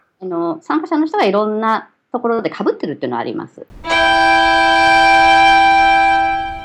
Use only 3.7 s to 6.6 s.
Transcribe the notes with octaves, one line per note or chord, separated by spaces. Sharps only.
E4 G5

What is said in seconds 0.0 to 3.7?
あの参加者の人がいろんなところでかぶってるっていうのはあります。